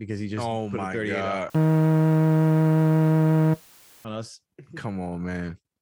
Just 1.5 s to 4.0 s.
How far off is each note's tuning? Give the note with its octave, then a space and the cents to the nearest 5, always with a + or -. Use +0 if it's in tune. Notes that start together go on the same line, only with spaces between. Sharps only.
D#3 +25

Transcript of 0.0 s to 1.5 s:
Because he just Oh put my a 38 God.